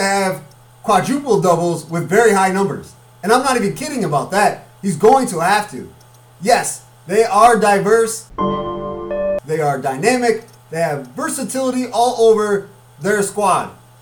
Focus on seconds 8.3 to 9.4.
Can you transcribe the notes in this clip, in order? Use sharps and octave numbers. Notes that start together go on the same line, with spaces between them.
D3 G3 D4 F4 C6
D5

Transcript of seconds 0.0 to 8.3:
have quadruple doubles with very high numbers. And I'm not even kidding about that. He's going to have to. Yes, they are diverse,